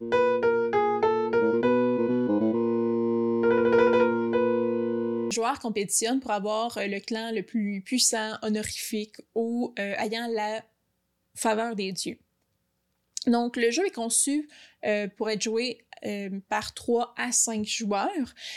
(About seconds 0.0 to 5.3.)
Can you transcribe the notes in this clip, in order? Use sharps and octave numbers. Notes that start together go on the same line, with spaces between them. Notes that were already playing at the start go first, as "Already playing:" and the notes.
Already playing: A#2
B4
A#4
G#4
A4
A#4
A2
A#2
B2 B4
A#2
B2
G#2
A2
A#2
A#4
B4
A#4
B4
A#4
B4
A#4
B4
A#4
B4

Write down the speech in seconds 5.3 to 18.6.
joueurs compétitionnent pour avoir le clan le plus puissant, honorifique ou euh, ayant la faveur des dieux. Donc, le jeu est conçu euh, pour être joué euh, par 3 à 5 joueurs